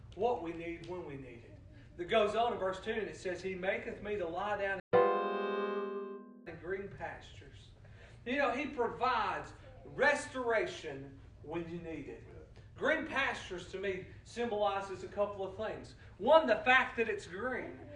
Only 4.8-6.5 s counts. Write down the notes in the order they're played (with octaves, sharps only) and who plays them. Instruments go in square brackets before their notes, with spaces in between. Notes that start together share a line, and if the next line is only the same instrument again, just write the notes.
[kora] G3 B3 F4 [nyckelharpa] G#3 C5 [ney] G4 [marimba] B4